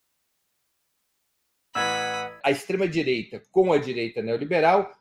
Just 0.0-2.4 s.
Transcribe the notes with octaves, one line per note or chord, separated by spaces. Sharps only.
A1 E3 F#5 B5 D#6 E6 G#6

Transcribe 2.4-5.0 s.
a extrema-direita com a direita neoliberal,